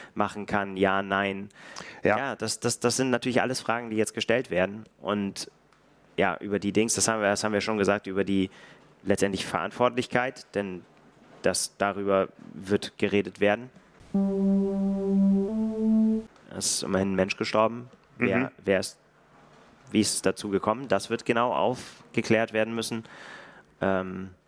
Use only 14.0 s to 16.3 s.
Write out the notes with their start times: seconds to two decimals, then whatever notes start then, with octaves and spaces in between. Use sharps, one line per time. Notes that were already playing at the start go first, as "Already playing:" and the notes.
14.14 G3
15.48 A3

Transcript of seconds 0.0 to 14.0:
machen kann, ja, nein. Ja, ja das, das, das sind natürlich alles Fragen, die jetzt gestellt werden. Und ja, über die Dings, das haben wir, das haben wir schon gesagt, über die letztendlich Verantwortlichkeit, denn das darüber wird geredet werden.